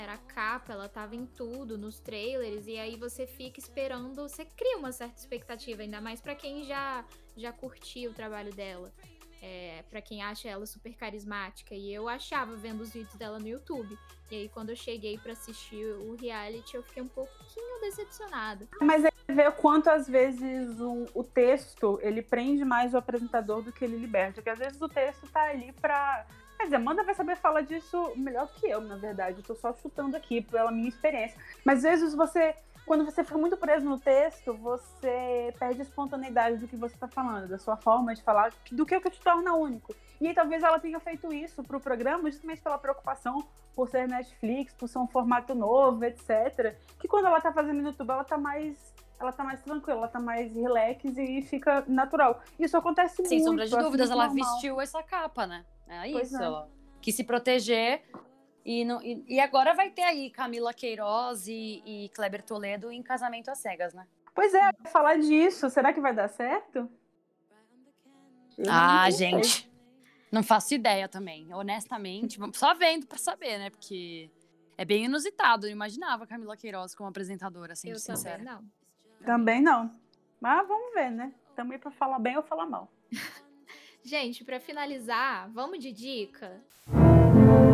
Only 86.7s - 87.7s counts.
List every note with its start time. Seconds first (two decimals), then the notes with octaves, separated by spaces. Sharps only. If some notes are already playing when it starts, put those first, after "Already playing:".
86.91 D#2 A#2 C#3 E3 A#3
87.30 F#1 B2 D3 A3 A#3 C4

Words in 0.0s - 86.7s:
Era a capa, ela tava em tudo, nos trailers, e aí você fica esperando, você cria uma certa expectativa, ainda mais para quem já, já curtiu o trabalho dela é, para quem acha ela super carismática. E eu achava vendo os vídeos dela no YouTube. E aí, quando eu cheguei para assistir o reality, eu fiquei um pouquinho decepcionada. Mas aí vê o quanto às vezes o, o, texto ele prende mais o apresentador do que ele liberta. Porque às vezes o texto tá ali pra. Quer dizer, Amanda vai saber falar disso melhor que eu, na verdade. Eu tô só chutando aqui pela minha experiência. Mas às vezes você quando você fica muito preso no texto, você perde a espontaneidade do que você está falando, da sua forma de falar, do que é o que te torna único. E aí, talvez ela tenha feito isso para o programa justamente pela preocupação por ser Netflix, por ser um formato novo, etc. Que quando ela está fazendo no YouTube, ela está mais ela tá mais tranquila, ela tá mais relax e fica natural. Isso acontece Sem muito. Sem sombra de dúvidas, ela normal. vestiu essa capa, né? É Pois isso. é. Ela quis se proteger. E, não- e- e agora vai ter aí Camila Queiroz e, e Kleber Toledo em Casamento às Cegas, né? Pois é, falar disso, será que vai dar certo? Eu Ah, não gente. Não faço ideia também, honestamente. Só vendo pra saber, né? Porque é bem inusitado. Eu imaginava a Camila Queiroz como apresentadora, sendo Eu sincera. também não. Também não. Mas vamos ver, né? Também pra falar bem ou falar mal. Gente, pra finalizar, vamos de dica?